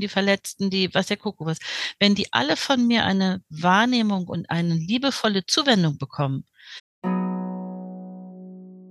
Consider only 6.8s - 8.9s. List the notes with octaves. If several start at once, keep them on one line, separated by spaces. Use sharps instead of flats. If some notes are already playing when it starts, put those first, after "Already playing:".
F#3 B3 D#4 G#4